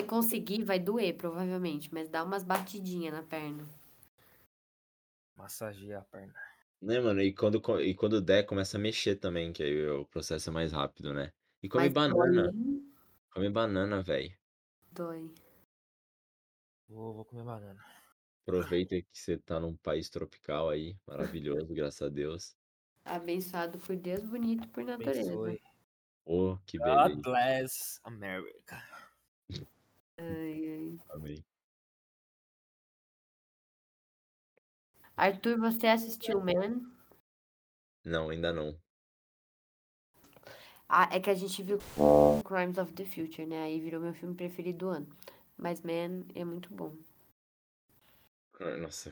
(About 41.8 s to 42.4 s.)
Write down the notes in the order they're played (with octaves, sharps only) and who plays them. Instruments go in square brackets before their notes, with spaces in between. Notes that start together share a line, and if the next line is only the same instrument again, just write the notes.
[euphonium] D2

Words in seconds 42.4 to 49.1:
Crimes of the Future, né? Aí virou meu filme preferido do ano. Mas Man é muito bom. Nossa,